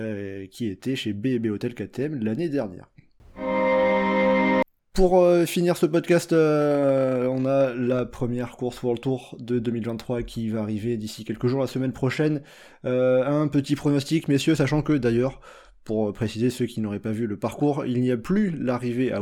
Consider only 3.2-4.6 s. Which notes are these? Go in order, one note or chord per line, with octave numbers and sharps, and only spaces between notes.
G3 C4 D#4 C5